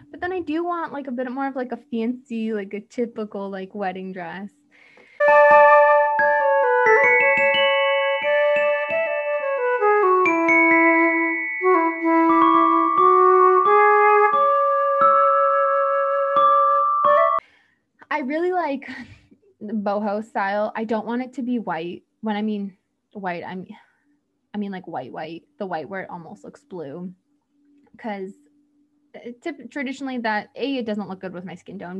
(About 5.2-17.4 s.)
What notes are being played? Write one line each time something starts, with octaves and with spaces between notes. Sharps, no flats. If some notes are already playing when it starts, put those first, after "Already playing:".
Already playing: D5
A5
A5
D5 G#6
C#5
B4
A4 B6
C#5
B4 C#7
C#5 E7
C#5 E7
C#5 F#7
D5 D7
E7
E5 E7
D5
D5
C#5
B4
G#4
F#4
E4 D7
C#7
B6
F#4
E4
E4
D6
C#6
D6
F#4 D6
G#4 D6
C#5 D6
E6
D6
D5 C#6
E5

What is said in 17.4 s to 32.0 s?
I really like boho style. I don't want it to be white. When I mean white, I mean I mean like white white, the white where it almost looks blue. Cuz traditionally that A it doesn't look good with my skin tone.